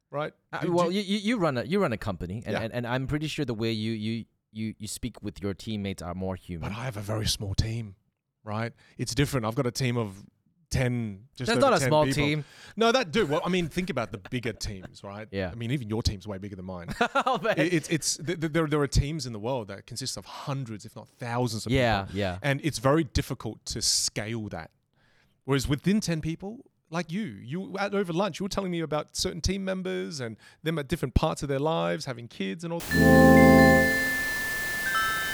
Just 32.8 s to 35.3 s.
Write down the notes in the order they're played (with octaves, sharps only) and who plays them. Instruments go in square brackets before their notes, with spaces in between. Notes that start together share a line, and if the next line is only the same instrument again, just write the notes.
[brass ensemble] E2 C3 A3 C4 [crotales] A6
[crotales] A6
C7
A6
G6
E6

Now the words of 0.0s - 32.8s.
right? Uh, well, you, you you run a you run a company, and, Yeah. and, and I'm pretty sure the way you you you you speak with your teammates are more human. but I have a very small team, right? It's different. I've got a team of. 10 just That's not a small people. team. No, that do. Well, I mean, think about the bigger teams, right? Yeah. I mean, even your team's way bigger than mine. oh, man. It- it's it's th- th- there there are teams in the world that consist of hundreds, if not thousands, of yeah, people, yeah. and it's very difficult to scale that. Whereas within ten people, like you, you at over lunch, you were telling me about certain team members and them at different parts of their lives, having kids and all